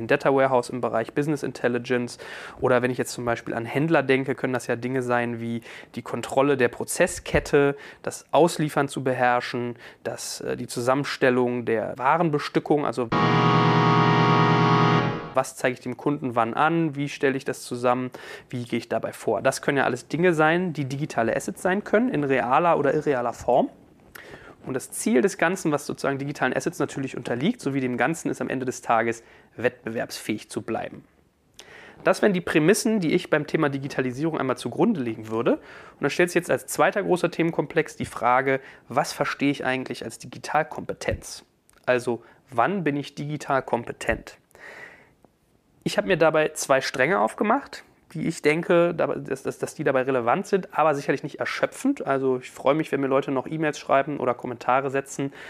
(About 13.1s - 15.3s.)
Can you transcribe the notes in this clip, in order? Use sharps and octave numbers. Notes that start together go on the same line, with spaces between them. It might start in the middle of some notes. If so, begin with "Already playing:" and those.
B2 D#3 E3 G#3 A#3 C#4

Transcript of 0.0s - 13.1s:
ein Data Warehouse im Bereich Business Intelligence oder wenn ich jetzt zum Beispiel an Händler denke, können das ja Dinge sein wie die Kontrolle der Prozesskette, das Ausliefern zu beherrschen, das, äh, die Zusammenstellung der Warenbestückung, also